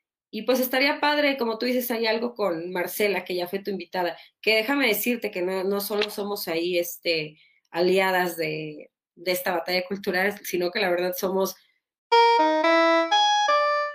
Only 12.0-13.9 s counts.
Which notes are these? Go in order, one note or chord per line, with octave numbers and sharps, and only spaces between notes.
A#4
D#4
E4
G#5
D5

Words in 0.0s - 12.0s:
y pues estaría padre, como tú dices, hay algo con Marcela, que ya fue tu invitada, que déjame decirte que no, no solo somos ahí este, aliadas de, de esta batalla cultural, sino que la verdad somos